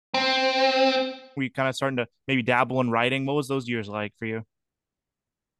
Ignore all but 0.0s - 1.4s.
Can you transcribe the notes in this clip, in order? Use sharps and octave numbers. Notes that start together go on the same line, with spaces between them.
C4